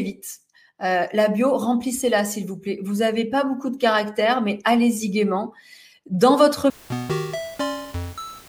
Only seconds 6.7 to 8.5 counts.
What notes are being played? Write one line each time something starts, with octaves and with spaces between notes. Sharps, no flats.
B2 B3
D#3 F#4 G4
E5
C#4 D5 C6
F2
E6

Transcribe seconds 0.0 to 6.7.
vite. Euh, la bio, remplissez-la s'il vous plaît. Vous n'avez pas beaucoup de caractères, mais allez-y gaiement. Dans votre